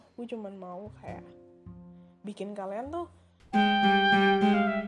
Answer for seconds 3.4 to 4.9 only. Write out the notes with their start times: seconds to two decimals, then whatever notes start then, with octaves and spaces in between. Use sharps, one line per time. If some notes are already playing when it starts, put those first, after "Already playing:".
3.53 G#3 G5
3.83 G3
4.13 G3
4.41 G#3 G5
4.54 F5
4.67 E5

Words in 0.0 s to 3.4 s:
Gue cuman mau kayak bikin kalian tuh